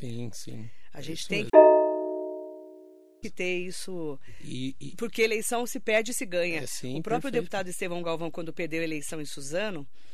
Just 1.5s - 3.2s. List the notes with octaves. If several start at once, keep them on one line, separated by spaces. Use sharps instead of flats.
D#4 F#4 A4 D#5 E5 A#5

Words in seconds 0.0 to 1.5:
Sim, sim. A gente Isso tem mesmo.